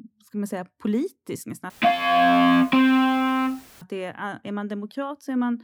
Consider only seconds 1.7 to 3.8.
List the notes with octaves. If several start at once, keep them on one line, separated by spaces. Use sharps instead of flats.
C4 F5
C4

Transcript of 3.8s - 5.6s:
Att det är, är man demokrat så är man